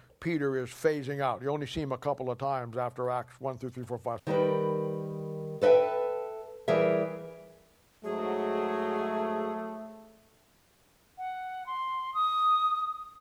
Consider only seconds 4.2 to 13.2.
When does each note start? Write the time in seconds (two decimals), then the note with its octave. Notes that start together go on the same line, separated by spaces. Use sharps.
4.27 D#3 G3 A#4 B4
5.62 A4 B4 D#5 E5 G5
6.68 E3 G3 G#4 A#4 E5
8.04 G#2 F#3 A3 G#4
11.18 F#5
11.66 C6
12.14 D#6